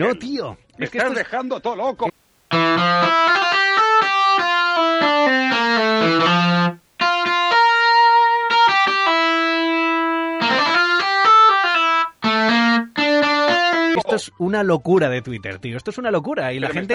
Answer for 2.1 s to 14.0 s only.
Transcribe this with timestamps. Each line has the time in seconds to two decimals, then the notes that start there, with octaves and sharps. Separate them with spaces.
2.53 E3
2.78 F3
3.02 E4
3.27 F4
3.35 G4
3.42 F4
3.52 G4
3.77 A4
4.02 G4
4.39 F4
4.77 E4
5.02 D4
5.26 C4
5.52 A#3
5.77 A3
6.01 E3
6.20 E3
6.26 F3
7.01 F4
7.26 F4
7.51 A#4
8.51 A#4
8.69 G4
8.88 G4
9.06 E4
10.41 A#3
10.50 C4
10.58 D4
10.66 E4
10.74 F4
10.99 G4
11.25 A4
11.49 G4
11.63 F4
11.74 E4
12.24 A3
12.49 A#3
12.99 D4
13.23 D4
13.48 F4
13.73 E4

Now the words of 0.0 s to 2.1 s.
No, tío. Me Es que estás esto es, dejando todo loco.